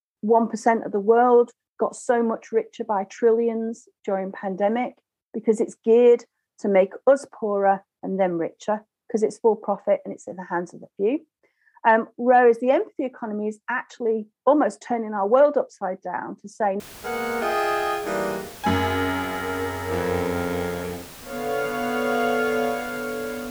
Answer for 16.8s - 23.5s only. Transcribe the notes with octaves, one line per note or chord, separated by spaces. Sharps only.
G#3 A#3 B3 A#4 D#5 F#5
F4 G#4 D#5 E5 G5
E3 G3 G#3 A#3 D4 D#4
F#2 C#3 C4 A#4 G#5
F2
D3 B3 C#5 F5